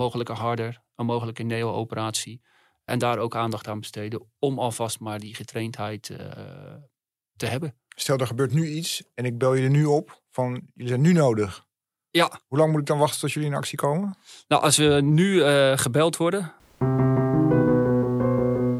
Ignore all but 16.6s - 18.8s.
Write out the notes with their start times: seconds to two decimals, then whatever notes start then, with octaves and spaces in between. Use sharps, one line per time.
16.81 C3
16.99 C3
17.16 C3
17.33 D#3
17.51 B2 B4
17.68 B2
17.85 B2
18.03 B2
18.20 B2 C5
18.38 B2
18.55 B2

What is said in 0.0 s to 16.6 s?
mogelijke harder, een mogelijke neo-operatie. En daar ook aandacht aan besteden om alvast maar die getraindheid te hebben. Stel, er gebeurt nu iets en ik bel jullie nu op van jullie zijn nu nodig. Ja. Hoe lang moet ik dan wachten tot jullie in actie komen? Nou, als we nu eh, gebeld worden,